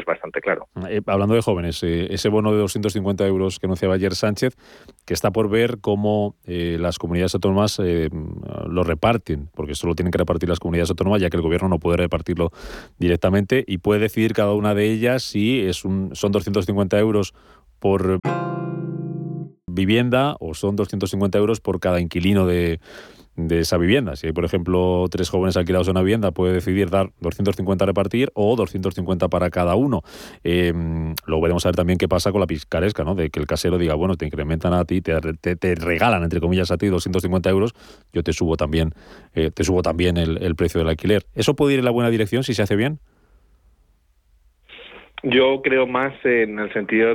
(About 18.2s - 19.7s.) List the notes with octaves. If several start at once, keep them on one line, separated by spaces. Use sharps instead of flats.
C#3 E3 G3 F4 C5